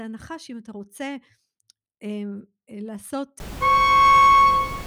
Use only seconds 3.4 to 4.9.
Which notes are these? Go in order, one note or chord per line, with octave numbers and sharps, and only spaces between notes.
C5 C#6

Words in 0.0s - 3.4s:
הנחה שאם אתה רוצה אה, לעשות